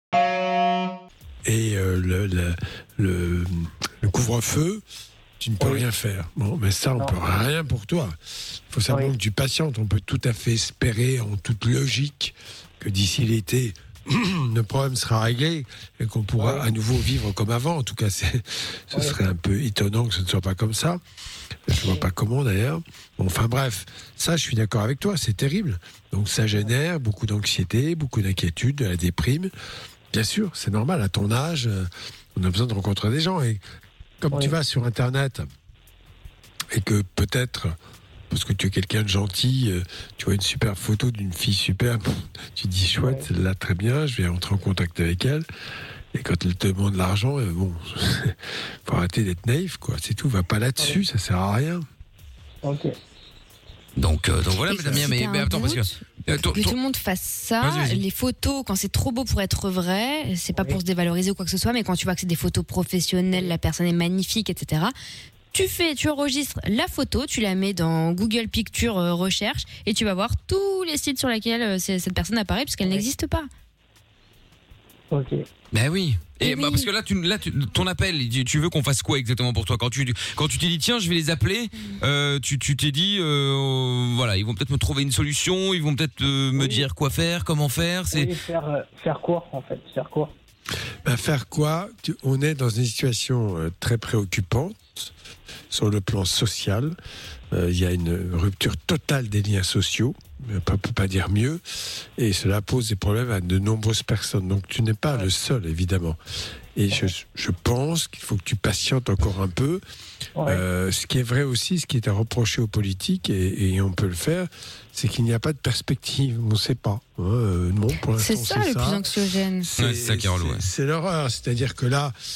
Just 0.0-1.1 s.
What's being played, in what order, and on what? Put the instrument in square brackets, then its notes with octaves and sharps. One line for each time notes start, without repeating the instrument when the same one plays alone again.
[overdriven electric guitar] F#3 [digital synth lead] F5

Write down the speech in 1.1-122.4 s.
et euh, le, le, le- le couvre-feu, tu ne peux Oui. rien faire. Bon, mais ça, on Non. peut rien pour toi. Il faut Oui. que tu patientes. On peut tout à fait espérer, en toute logique, que d'ici l'été, le problème sera réglé et qu'on pourra Oui. à nouveau vivre comme avant. En tout cas, ce serait un peu étonnant que ce ne soit pas comme ça. Je vois pas comment d'ailleurs. Bon, enfin bref, ça, je suis d'accord avec toi, c'est terrible. Donc ça génère beaucoup d'anxiété, beaucoup d'inquiétude, de la déprime. Bien sûr, c'est normal. À ton âge, euh, on a besoin de rencontrer des gens. Et comme tu vas sur Internet et que peut-être, parce que tu es quelqu'un de gentil, euh, tu vois une super photo d'une fille superbe, tu te dis chouette, celle-là très bien, je vais entrer en contact avec elle. Et quand elle te demande l'argent, euh, bon, faut arrêter d'être naïf, quoi. C'est tout, va pas là-dessus, ça sert à rien. Ok. Donc, euh, donc voilà, Et mais mais, attends, parce que. Euh, ton- tout le monde fasse ça, les photos, quand c'est trop beau pour être vrai, c'est pas pour se dévaloriser ou quoi que ce soit, mais quand tu vois que c'est des photos professionnelles, la personne est magnifique, etc. Tu fais, tu enregistres la photo, tu la mets dans Google Picture euh, Recherche et tu vas voir tous les sites sur lesquels euh, cette personne apparaît puisqu'elle n'existe pas. Ok. Ben oui. Et Eh bah, oui. parce que là, tu, là, tu- ton appel, tu- veux qu'on fasse quoi exactement pour toi? Quand tu quand tu t'es dit tiens, je vais les appeler, euh, tu tu t'es dit euh, voilà, ils vont peut-être me trouver une solution, ils vont peut-être euh, me Oui. dire quoi faire, comment faire. C'est Oui, faire, euh, faire court, en fait? Faire court. Ben, faire quoi? Tu- On est dans une situation très préoccupante sur le plan social. Euh, Il y a une rupture totale des liens sociaux, on ne peut pas dire mieux, et cela pose des problèmes à de nombreuses personnes. Donc tu n'es pas le seul, évidemment. Et je, je pense qu'il faut que tu patientes encore un peu. Ouais. Euh, ce qui est vrai aussi, ce qui est à reprocher aux politiques, et, et on peut le faire, c'est qu'il n'y a pas de perspective. On ne sait pas. hein. Euh, non, pour l'instant, C'est ça le plus anxiogène. Ouais, c'est ça qui est relou, ouais. c'est l'horreur. C'est-à-dire que là,